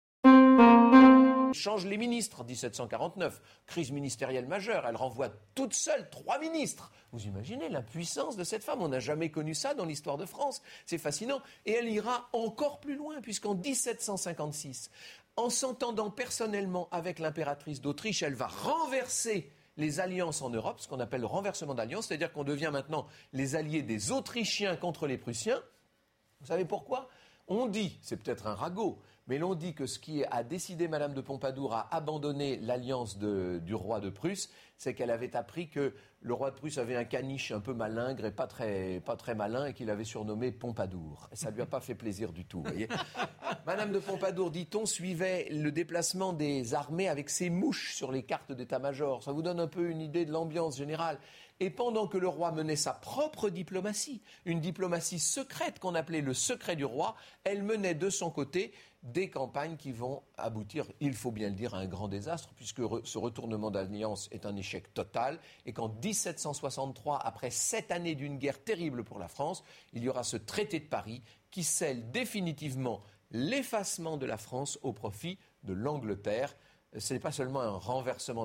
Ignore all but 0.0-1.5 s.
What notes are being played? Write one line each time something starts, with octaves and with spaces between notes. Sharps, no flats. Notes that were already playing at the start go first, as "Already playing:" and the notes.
C4
A#3
C4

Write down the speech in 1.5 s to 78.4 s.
change les ministres. 1749, crise ministérielle majeure. Elle renvoie toute seule trois ministres. Vous imaginez la puissance de cette femme. On n'a jamais connu ça dans l'histoire de France. C'est fascinant. Et elle ira encore plus loin, puisqu'en 1756, en s'entendant personnellement avec l'impératrice d'Autriche, elle va renverser les alliances en Europe, ce qu'on appelle le renversement d'alliance, c'est-à-dire qu'on devient maintenant les alliés des Autrichiens contre les Prussiens. Vous savez pourquoi? On dit, c'est peut-être un ragot, mais l'on dit que ce qui a décidé Madame de Pompadour à abandonner l'alliance du roi de Prusse, c'est qu'elle avait appris que le roi de Prusse avait un caniche un peu malingre et pas très, pas très malin et qu'il avait surnommé Pompadour. Et ça ne lui a pas fait plaisir du tout. Voyez Madame de Pompadour, dit-on, suivait le déplacement des armées avec ses mouches sur les cartes d'état-major. Ça vous donne un peu une idée de l'ambiance générale. Et pendant que le roi menait sa propre diplomatie, une diplomatie secrète qu'on appelait le secret du roi, elle menait de son côté des campagnes qui vont aboutir, il faut bien le dire, à un grand désastre, puisque ce retournement d'alliance est un échec total, et qu'en 1763, après sept années d'une guerre terrible pour la France, il y aura ce traité de Paris qui scelle définitivement l'effacement de la France au profit de l'Angleterre ce n'est pas seulement un renversement